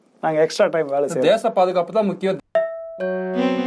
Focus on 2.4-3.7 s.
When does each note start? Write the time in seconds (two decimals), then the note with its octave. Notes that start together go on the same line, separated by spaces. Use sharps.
2.55 E5
3.00 F#3 C#5 G6
3.34 B3 C4